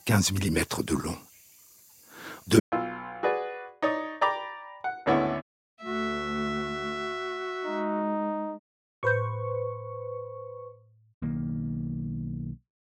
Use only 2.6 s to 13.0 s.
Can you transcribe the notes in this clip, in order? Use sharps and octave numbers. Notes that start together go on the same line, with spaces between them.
B1 F4 E6
F#4 G#4 B4 D5
D#4 C#5 D5 D#6
D5 G5 A#5 B5 D6
F#5
G#1 D2 D3 B3 C#4 E4
D2 A3 F#4 E5
G#3 D#4
A2 B4 C5 C#6 G6
B1 D#3 A#3